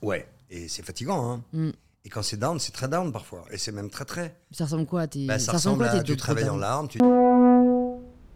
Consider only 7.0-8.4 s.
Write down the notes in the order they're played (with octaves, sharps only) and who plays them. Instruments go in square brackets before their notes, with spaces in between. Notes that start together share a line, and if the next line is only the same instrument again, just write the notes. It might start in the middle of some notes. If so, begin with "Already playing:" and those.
Already playing: [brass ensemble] B3